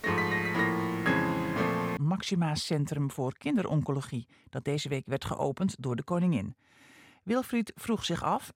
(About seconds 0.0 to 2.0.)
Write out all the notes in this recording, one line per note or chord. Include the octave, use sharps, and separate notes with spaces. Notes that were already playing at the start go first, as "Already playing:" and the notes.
G#2 F3 A3 A#6
B6
A#6
B6
A2 F3 A#3 A#6
F2 C#3 E3 G#3 C4 G#6
A#2 F3 A3 C4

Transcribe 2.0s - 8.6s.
Maxima Centrum voor Kinderoncologie, dat deze week werd geopend door de koningin. Wilfried vroeg zich af,